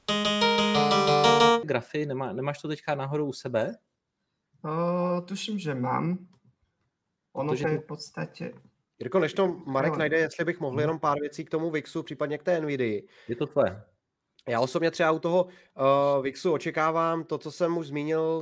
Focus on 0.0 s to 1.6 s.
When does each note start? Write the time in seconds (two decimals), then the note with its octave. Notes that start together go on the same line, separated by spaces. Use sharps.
0.09 G#3
0.25 G#3
0.42 A#4
0.58 G#3
0.75 D3
0.91 G3
1.08 D3
1.24 A#3
1.40 A#3